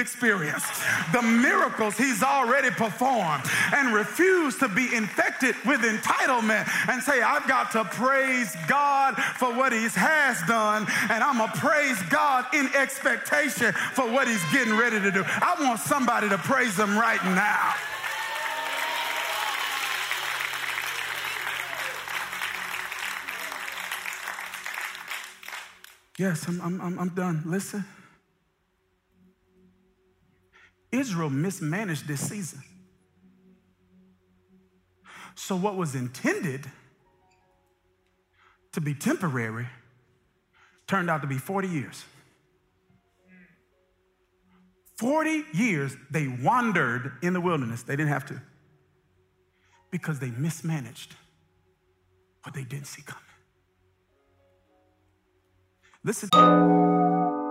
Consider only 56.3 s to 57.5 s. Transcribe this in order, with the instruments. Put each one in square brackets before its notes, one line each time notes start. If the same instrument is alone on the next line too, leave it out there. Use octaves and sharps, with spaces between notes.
[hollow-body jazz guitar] F3 C5 D#5 [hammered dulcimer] B3 D4 G#4 [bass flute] F#5 [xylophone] D#6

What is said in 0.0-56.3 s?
experienced, the miracles He's already performed, and refuse to be infected with entitlement and say, I've got to praise God for what He has done, and I'm going to praise God in expectation for what He's getting ready to do. I want somebody to praise him right now. Yes, I'm, I'm, I'm done. Listen. Israel mismanaged this season. So, what was intended to be temporary turned out to be 40 years. 40 years they wandered in the wilderness. They didn't have to because they mismanaged what they didn't see coming. Listen